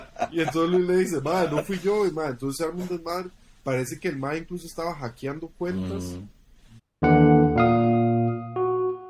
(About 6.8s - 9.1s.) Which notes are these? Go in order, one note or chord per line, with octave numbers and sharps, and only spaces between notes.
D#2 D3 E3 F#5
A#2 F5 D#6
F#4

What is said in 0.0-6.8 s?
Y entonces Luis le dice, mae, no fui yo, y mae, entonces se arma un desmadre. Parece que el mae incluso estaba hackeando cuentas Mm.